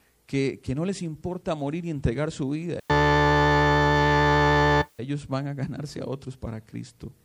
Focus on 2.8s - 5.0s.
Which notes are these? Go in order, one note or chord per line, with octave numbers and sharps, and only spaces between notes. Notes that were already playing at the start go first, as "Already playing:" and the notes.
D2 A4